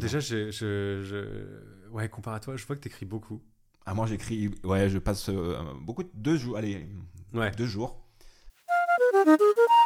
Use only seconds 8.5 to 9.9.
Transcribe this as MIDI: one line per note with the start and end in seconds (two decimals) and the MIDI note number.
8.69 8.87 77
8.87 8.98 77
8.99 9.10 71
9.12 9.24 67
9.26 9.34 63
9.40 9.51 68
9.57 9.67 70
9.68 9.82 82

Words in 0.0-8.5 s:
déjà, je, je, je- ouais, comparé à toi, je vois que t'écris beaucoup. Ah, moi j'écris. Ouais, je passe euh, beaucoup de. Deux jours. Allez, Ouais. deux jours.